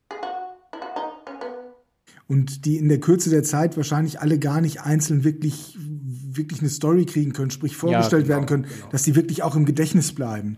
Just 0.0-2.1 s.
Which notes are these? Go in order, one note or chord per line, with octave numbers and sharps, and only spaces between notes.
G#4
F#4
E4
F#4
D#4
C#4
B3